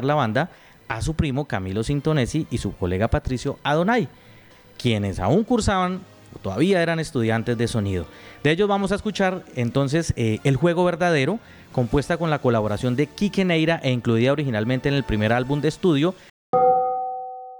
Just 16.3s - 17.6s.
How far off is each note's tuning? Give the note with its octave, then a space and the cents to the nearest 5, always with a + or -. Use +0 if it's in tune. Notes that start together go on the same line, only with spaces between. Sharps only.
B4 +30 F#5 +45 D#6 +0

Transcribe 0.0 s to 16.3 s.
la banda a su primo Camilo Sintonesi y su colega Patricio Adonai, quienes aún cursaban o todavía eran estudiantes de sonido. De ellos vamos a escuchar entonces eh, El Juego Verdadero, compuesta con la colaboración de Quique Neira e incluida originalmente en el primer álbum de estudio